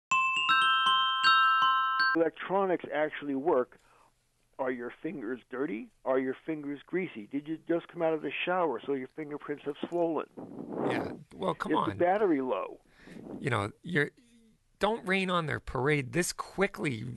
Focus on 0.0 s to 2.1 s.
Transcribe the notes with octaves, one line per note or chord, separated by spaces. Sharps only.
C6 E7
F7
E6 G6
G7
C6 G7
E6 G6 F7
C6
G6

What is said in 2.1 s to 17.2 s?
electronics actually work, are your fingers dirty? Are your fingers greasy? Did you just come out of the shower so your fingerprints have swollen? Yeah. Well, come Is on. the battery low? you know, you're don't rain on their parade this quickly.